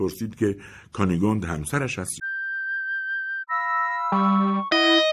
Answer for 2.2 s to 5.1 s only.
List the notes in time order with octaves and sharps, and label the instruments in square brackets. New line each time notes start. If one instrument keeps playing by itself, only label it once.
[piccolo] G6
[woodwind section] F5 B5 E6 [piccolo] A#6
[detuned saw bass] G3 [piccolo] C#6
[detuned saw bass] E4 [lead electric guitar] D#5 [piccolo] F#5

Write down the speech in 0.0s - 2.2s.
پرسید که کانیگوند همسرش است